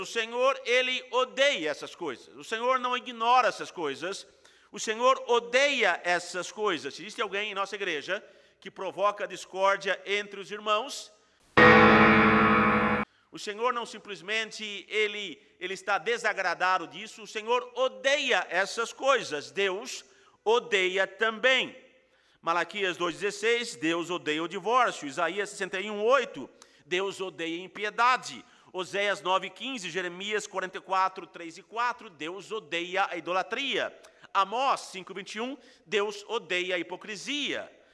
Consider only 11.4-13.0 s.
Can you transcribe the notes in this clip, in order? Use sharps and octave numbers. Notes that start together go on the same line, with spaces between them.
G#1 C#2 A2 G#3 B4 A#6